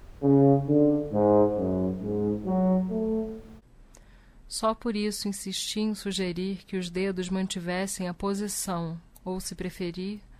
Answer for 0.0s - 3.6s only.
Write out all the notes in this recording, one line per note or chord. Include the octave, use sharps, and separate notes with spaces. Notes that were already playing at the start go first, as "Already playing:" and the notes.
C#3
D3
G#2
F#2
G#2
F#3
A3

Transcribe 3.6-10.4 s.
Só por isso insisti em sugerir que os dedos mantivessem a posição, ou, se preferir,